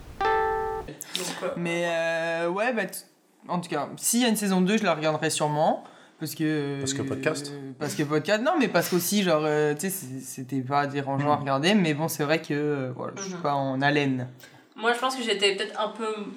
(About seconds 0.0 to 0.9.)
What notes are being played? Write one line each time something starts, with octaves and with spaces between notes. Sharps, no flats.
G4 A4